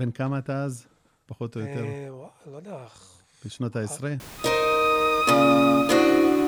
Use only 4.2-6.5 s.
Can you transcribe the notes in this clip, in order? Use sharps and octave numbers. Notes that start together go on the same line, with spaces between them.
D#4 A#4 C5 D#6
A#2 C#3 C#4
D3 D4 E4 F#4 C5 C#6